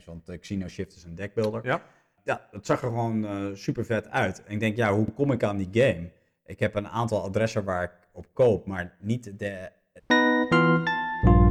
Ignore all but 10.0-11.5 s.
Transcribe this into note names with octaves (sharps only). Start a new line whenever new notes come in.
B3 D#4 B4 A#6
E3 B3 F4 C6 F6
A5 A6
A#1 G2 F4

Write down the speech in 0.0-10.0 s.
Want uh, Xeno Shift is een deckbuilder. Ja. Ja, het zag er gewoon super vet uit. En ik denk, ja, hoe kom ik aan die game? Ik heb een aantal adressen waar ik op koop, maar niet de, de,